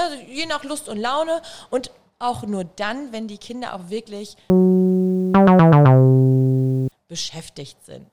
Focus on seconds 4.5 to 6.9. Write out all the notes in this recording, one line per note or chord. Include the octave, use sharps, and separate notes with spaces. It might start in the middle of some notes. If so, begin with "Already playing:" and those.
Already playing: F#3
G3
F#3
E3
D3
C3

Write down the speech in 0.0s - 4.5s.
Also je nach Lust und Laune und auch nur dann, wenn die Kinder auch wirklich